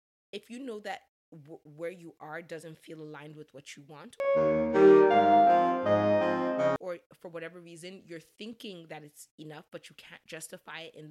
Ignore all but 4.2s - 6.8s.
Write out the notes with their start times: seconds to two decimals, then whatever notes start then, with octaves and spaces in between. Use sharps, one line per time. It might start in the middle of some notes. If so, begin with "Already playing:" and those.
Already playing: C#5
4.35 D#2
4.72 D#3 G3
5.09 G#2 F5
5.47 F3 C4
5.84 G#2 D#5
6.21 F3 C4
6.58 C#3 D#5